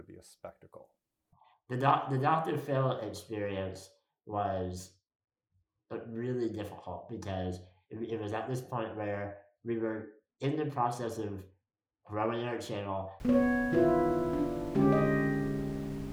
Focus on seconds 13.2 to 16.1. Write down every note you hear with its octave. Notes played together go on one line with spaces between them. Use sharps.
B3 C#5
D#3 E4 F4 B4
D4
D3 G#3 C#4 G4
D#5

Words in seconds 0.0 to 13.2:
to be a spectacle? The doc, the Dr. Phil experience was uh, really difficult because it, it was at this point where we were in the process of growing our channel,